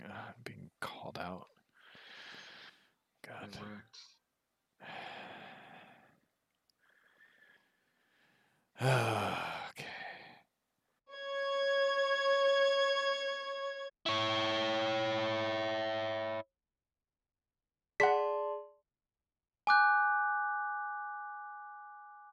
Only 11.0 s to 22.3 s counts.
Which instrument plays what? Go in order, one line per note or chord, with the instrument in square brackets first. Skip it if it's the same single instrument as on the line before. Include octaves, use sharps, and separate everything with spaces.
[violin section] C#5 G#6
[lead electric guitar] E4 C#5
[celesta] G#4 [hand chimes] D5 A5 C6 [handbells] F#5 B6
[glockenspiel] G#5 D6 F#6 G6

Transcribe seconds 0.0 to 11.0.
Uh, I'm being called out. God. Okay.